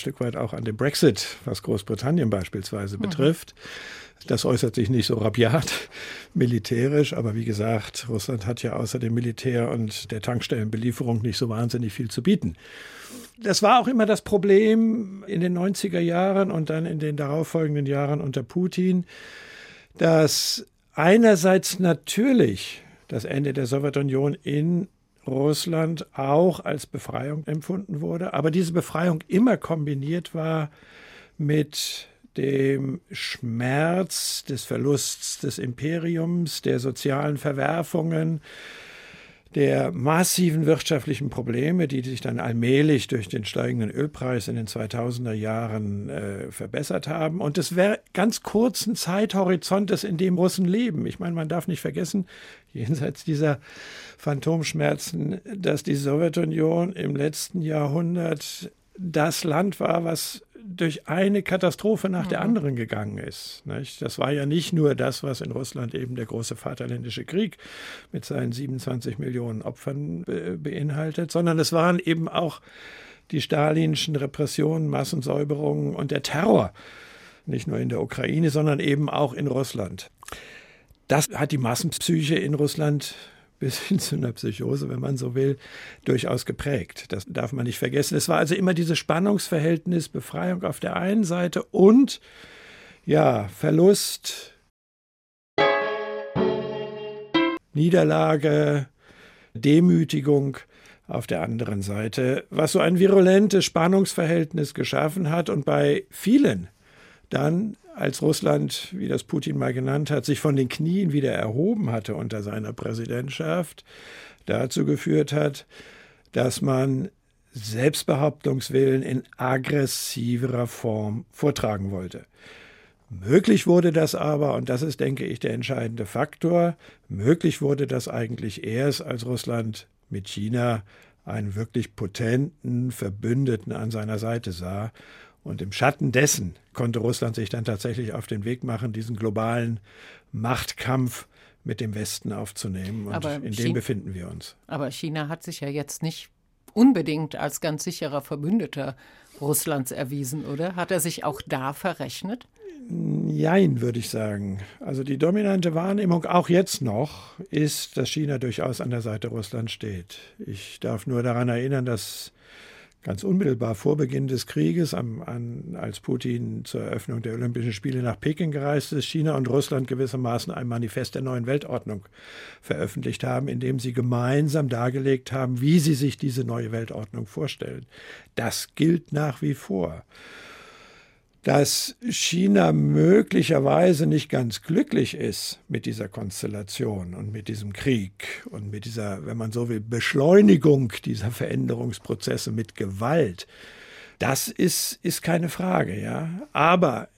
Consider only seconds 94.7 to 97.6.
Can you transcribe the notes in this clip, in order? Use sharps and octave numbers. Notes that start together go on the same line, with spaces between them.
B3 C4 G#4 C#5 E5
G#3
C#3 F#3 G#3 A3
E4 C5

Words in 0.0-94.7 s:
Stück weit auch an dem Brexit, was Großbritannien beispielsweise mhm. betrifft. Das äußert sich nicht so rabiat militärisch, aber wie gesagt, Russland hat ja außer dem Militär und der Tankstellenbelieferung nicht so wahnsinnig viel zu bieten. Das war auch immer das Problem in den 90er Jahren und dann in den darauffolgenden Jahren unter Putin, dass einerseits natürlich das Ende der Sowjetunion in Russland auch als Befreiung empfunden wurde, aber diese Befreiung immer kombiniert war mit dem Schmerz des Verlusts des Imperiums, der sozialen Verwerfungen, der massiven wirtschaftlichen Probleme, die sich dann allmählich durch den steigenden Ölpreis in den 2000er Jahren äh, verbessert haben und des ganz kurzen Zeithorizontes, in dem Russen leben. Ich meine, man darf nicht vergessen, jenseits dieser Phantomschmerzen, dass die Sowjetunion im letzten Jahrhundert das Land war, was durch eine Katastrophe nach mhm. der anderen gegangen ist. Nicht? Das war ja nicht nur das, was in Russland eben der große Vaterländische Krieg mit seinen 27 Millionen Opfern be beinhaltet, sondern es waren eben auch die stalinischen Repressionen, Massensäuberungen und der Terror, nicht nur in der Ukraine, sondern eben auch in Russland. Das hat die Massenpsyche in Russland bis hin zu einer Psychose, wenn man so will, durchaus geprägt. Das darf man nicht vergessen. Es war also immer dieses Spannungsverhältnis Befreiung auf der einen Seite und ja, Verlust,